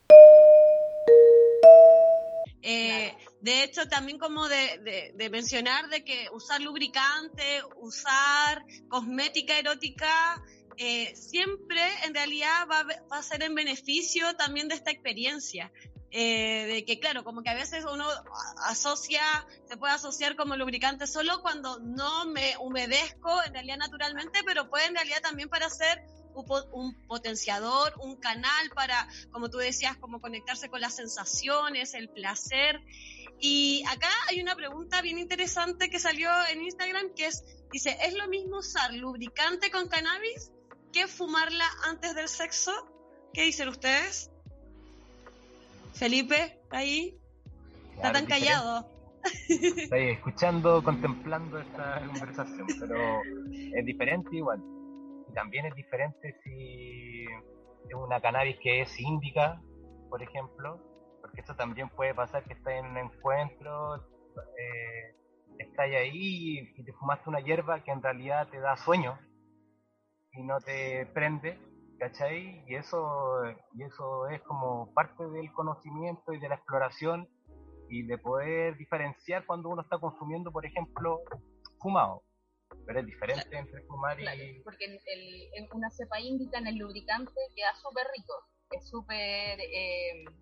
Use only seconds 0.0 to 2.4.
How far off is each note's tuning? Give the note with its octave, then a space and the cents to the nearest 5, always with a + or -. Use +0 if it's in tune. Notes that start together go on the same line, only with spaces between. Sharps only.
D#5 -35
A#4 +5
E5 -5